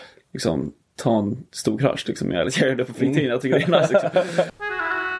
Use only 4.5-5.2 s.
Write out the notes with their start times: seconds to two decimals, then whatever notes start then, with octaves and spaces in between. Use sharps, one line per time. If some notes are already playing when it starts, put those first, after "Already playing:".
4.61 G#4
4.70 F#4
4.80 E4
4.91 F#4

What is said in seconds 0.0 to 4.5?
liksom, ta en stor krasch liksom. Jag gör det på fritiden, jag tycker det är nice liksom.